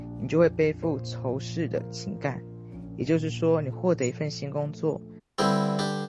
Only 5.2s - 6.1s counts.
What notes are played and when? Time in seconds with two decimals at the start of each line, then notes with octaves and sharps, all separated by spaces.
5.38 G2 D3 G3 C4 E4
5.79 D4 G4